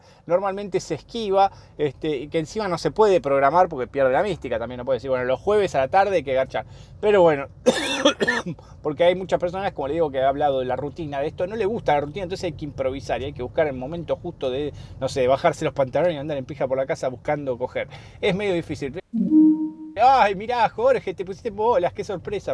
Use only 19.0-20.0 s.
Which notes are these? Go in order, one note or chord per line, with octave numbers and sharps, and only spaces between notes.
A#3
G3
F#3
D#4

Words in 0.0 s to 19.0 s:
normalmente se esquiva este, y que encima no se puede programar porque pierde de la mística también, no puede decir, bueno, los jueves a la tarde hay que garchar. Pero bueno, porque hay muchas personas, como le digo, que he hablado de la rutina de esto, no le gusta la rutina, entonces hay que improvisar y hay que buscar el momento justo de, no sé, bajarse los pantalones y andar en pija por la casa buscando coger. Es medio difícil.